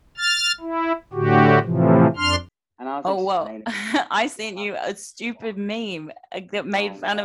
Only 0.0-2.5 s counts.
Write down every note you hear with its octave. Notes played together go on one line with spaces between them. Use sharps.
F6 A6
E4
A2 D3 F#4 G4
A2 C3 E3 F3
F2 D4 C6 F6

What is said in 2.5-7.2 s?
And I was like, oh well, I sent you a stupid meme uh, that made oh, fun no.